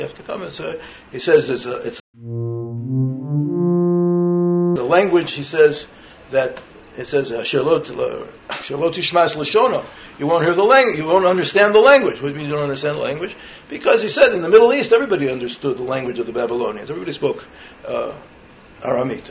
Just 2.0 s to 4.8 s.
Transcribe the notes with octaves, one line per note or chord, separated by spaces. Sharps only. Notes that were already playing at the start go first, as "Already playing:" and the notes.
A#2
C3
D3
F3